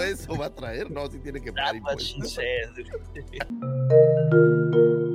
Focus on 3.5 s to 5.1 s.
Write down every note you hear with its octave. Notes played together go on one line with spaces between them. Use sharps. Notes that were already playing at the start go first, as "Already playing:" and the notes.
Already playing: A#3
C3
D#3 A#4 D#5
D#3
F4 A#4
A#3
A#3 F4 A#4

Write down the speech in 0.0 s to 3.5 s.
eso va a traer, no, sí tiene que pagar impuestos.